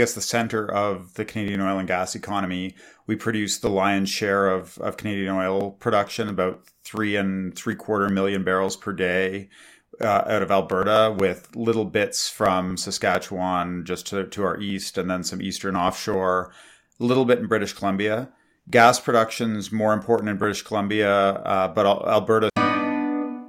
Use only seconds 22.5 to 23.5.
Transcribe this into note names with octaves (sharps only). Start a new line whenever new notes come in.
B3 D4 D#4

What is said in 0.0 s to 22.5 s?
guess, the center of the Canadian oil and gas economy we produce the lion's share of, of Canadian oil production, about three and three quarter million barrels per day uh, out of Alberta, with little bits from Saskatchewan just to, to our east, and then some eastern offshore, a little bit in British Columbia. Gas production is more important in British Columbia, uh, but Alberta